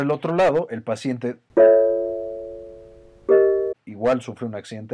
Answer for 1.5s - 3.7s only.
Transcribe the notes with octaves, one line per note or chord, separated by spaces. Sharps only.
F4 A4 C#5 E5
G4 A#4 D#5